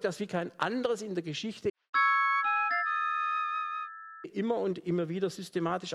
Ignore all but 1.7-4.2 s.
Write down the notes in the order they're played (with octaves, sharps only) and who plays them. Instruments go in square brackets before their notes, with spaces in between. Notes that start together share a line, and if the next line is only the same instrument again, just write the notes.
[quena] C#6 [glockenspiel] E6 G#6
[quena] G#5 [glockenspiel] E6
[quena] F5 [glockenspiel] A6
[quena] D#6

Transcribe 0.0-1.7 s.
das wie kein anderes in der Geschichte